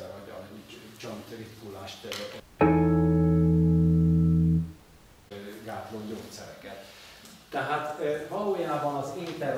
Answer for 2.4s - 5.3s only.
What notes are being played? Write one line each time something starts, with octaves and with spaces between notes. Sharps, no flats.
E2 D#4 E4 A4 C#5 G#5